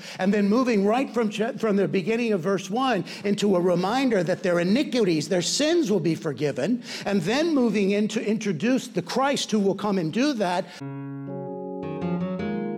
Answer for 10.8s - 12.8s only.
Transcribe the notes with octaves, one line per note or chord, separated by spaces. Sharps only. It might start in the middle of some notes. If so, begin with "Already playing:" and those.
Already playing: C#3
F#3 C#4 G#4
D#3
F3
F#3
D#3 G#3 A#3 F4 A#4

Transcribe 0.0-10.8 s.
And then moving right from, from the beginning of verse 1 into a reminder that their iniquities, their sins will be forgiven. And then moving in to introduce the Christ who will come and do that,